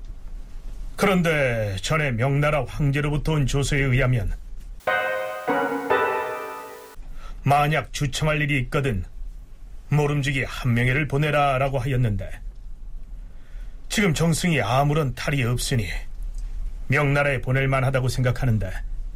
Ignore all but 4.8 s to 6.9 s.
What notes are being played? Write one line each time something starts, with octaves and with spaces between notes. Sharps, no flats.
C5 D#5 F#5
C#4 A#4 B4 F#5
G4 A4 B4 D#5 A5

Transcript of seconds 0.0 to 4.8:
그런데 전에 명나라 황제로부터 온 조서에 의하면